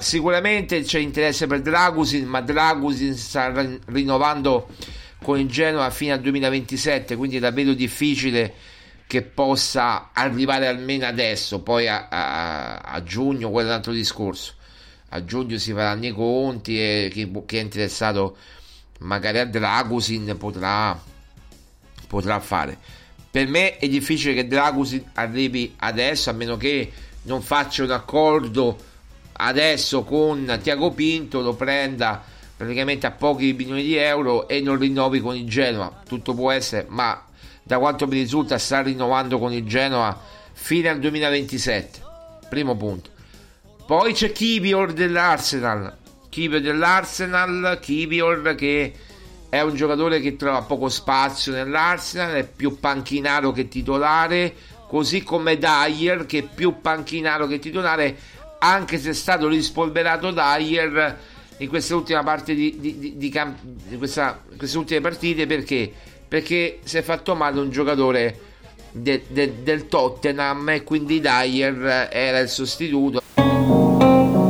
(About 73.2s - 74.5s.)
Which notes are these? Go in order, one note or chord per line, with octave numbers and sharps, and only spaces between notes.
F1 C#4
F2 D#3 F#3 A#3
F1 C4
D#3 F#3